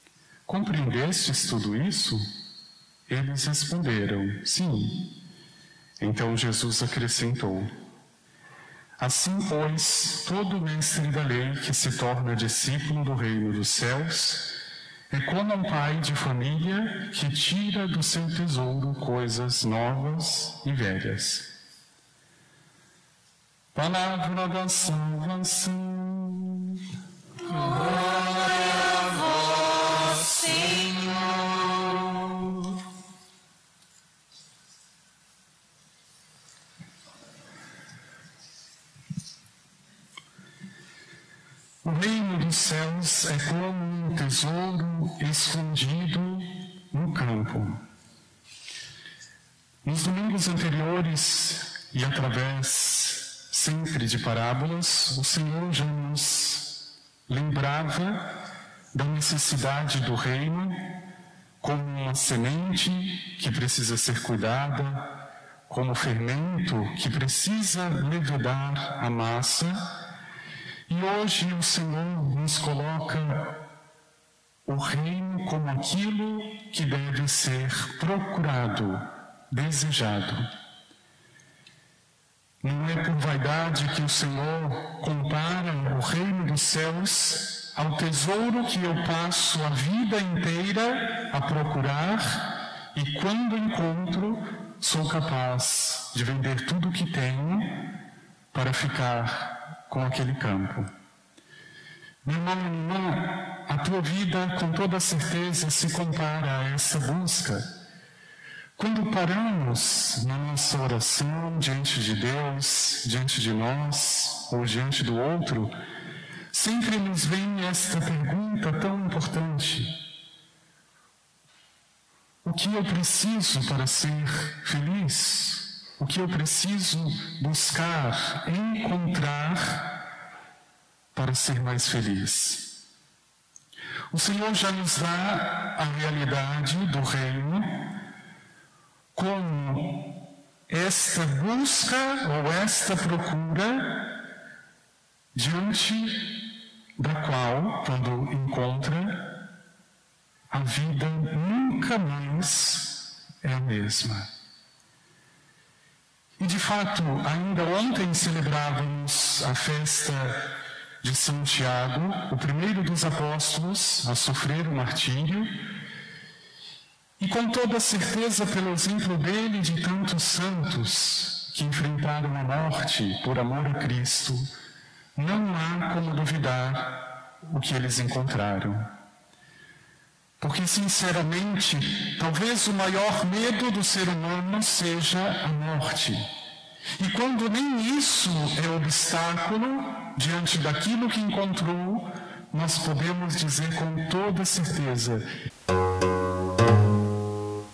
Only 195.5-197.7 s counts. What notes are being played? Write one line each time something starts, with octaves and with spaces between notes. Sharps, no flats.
F#2
F#2
A#2
G#2